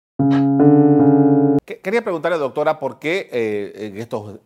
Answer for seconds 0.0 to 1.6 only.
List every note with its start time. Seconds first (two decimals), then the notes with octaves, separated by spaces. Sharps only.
0.19 C#3
0.59 D3
0.99 C#3